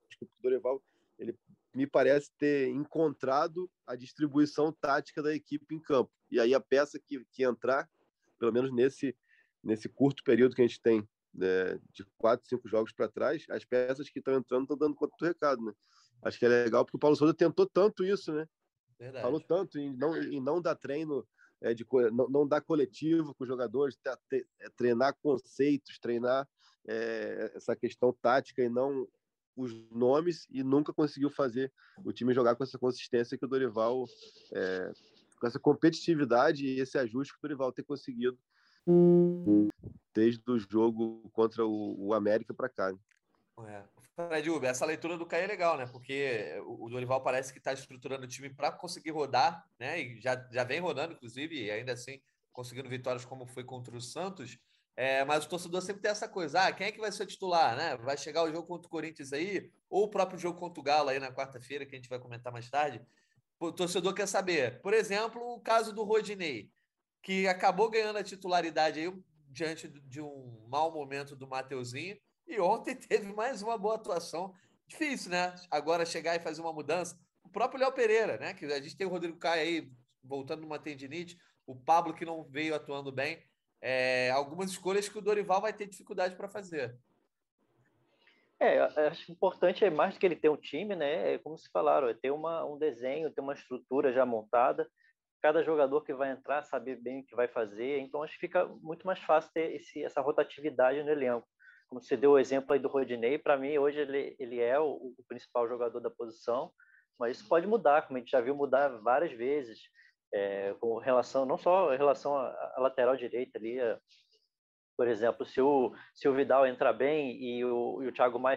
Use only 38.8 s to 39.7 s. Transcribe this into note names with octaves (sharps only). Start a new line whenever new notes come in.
F3
G#2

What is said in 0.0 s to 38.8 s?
que o Dorival ele me parece ter encontrado a distribuição tática da equipe em campo. E aí a peça que, que entrar, pelo menos nesse, nesse curto período que a gente tem, né, de quatro, cinco jogos para trás, as peças que estão entrando estão dando conta do recado. Né? Acho que é legal, porque o Paulo Souza tentou tanto isso, né? Verdade. Falou tanto em não, em não dar treino é, de, não, não dar coletivo com os jogadores, é, treinar conceitos, treinar é, essa questão tática e não os nomes e nunca conseguiu fazer o time jogar com essa consistência que o Dorival, é, com essa competitividade e esse ajuste que o Dorival tem conseguido